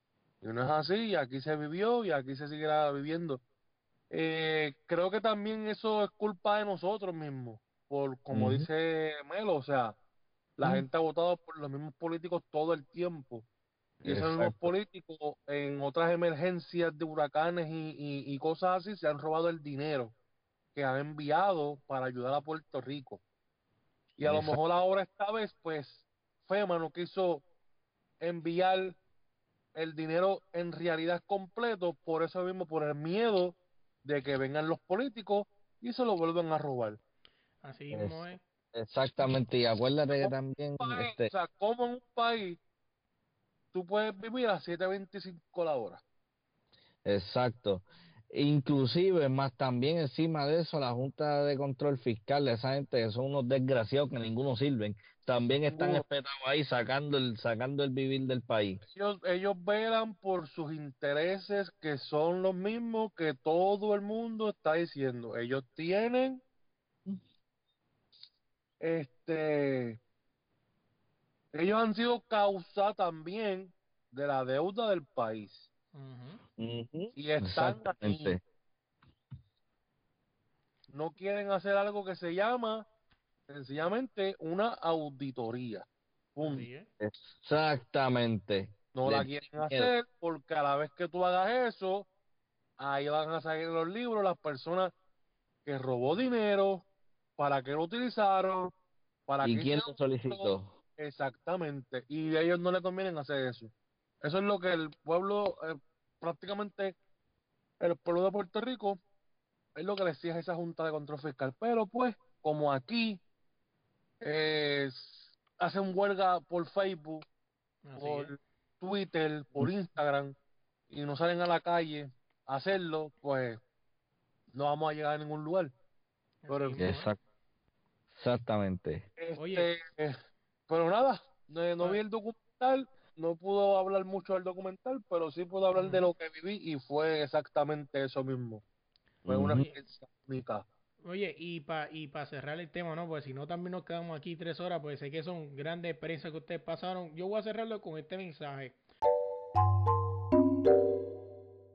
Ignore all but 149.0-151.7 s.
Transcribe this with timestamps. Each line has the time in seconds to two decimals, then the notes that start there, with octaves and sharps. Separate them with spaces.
149.02 B4 D5 F#5 A5
149.55 G2 F#5 G#5 C6
149.86 A#4 A5 C6
150.32 C4 C#4 F4 D#5 B5
150.65 G4 A#4 B4 D5 F#5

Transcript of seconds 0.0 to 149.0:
Y no es así, y aquí se vivió y aquí se seguirá viviendo. Eh, creo que también eso es culpa de nosotros mismos, por como dice Melo, o sea, la gente ha votado por los mismos políticos todo el tiempo. Y esos mismos políticos en otras emergencias de huracanes y, y, y cosas así se han robado el dinero que han enviado para ayudar a Puerto Rico. Y a lo mejor ahora esta vez, pues, FEMA no quiso enviar el dinero en realidad completo, por eso mismo, por el miedo de que vengan los políticos y se lo vuelvan a robar. Así mismo es. Exactamente, y acuérdate que también, País, este, O sea, como en un país tú puedes vivir a 7.25 la hora. exacto. Inclusive, más también encima de eso, la Junta de Control Fiscal, esa gente que son unos desgraciados que ninguno sirven, también están espetados ahí sacando el, sacando el vivir del país. Ellos, ellos velan por sus intereses que son los mismos que todo el mundo está diciendo. Ellos tienen este ellos han sido causa también de la deuda del país Y están aquí. Exactamente. No quieren hacer algo que se llama sencillamente una auditoría. Punto. Exactamente. No Le la quieren miedo. hacer porque a la vez que tú hagas eso, ahí van a salir en los libros las personas que robó dinero, para qué lo utilizaron, para ¿Y qué quién lo solicitó? Exactamente. Y a ellos no le conviene hacer eso. Eso es lo que el pueblo, eh, prácticamente el pueblo de Puerto Rico, es lo que le exige a esa Junta de Control Fiscal. Pero pues, como aquí eh, hacen huelga por Facebook, Así es. por Twitter, por Instagram, y no salen a la calle a hacerlo, pues no vamos a llegar a ningún lugar. Pero. Exact- Exactamente. Este, Oye. eh, pero nada, no, no Ah. vi el documental, no puedo hablar mucho del documental, pero sí puedo hablar de lo que viví y fue exactamente eso mismo. Fue una experiencia única. Oye, y para y pa cerrar el tema, ¿no? Pues si no, también nos quedamos aquí tres horas, pues sé que son grandes experiencias que ustedes pasaron. Yo voy a cerrarlo con este mensaje.